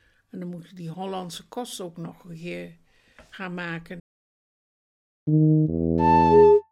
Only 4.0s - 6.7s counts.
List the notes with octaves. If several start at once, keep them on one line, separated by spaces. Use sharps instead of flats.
D#3
E2
A5
G#4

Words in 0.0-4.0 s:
En dan moet ik die Hollandse kost ook nog een keer gaan maken.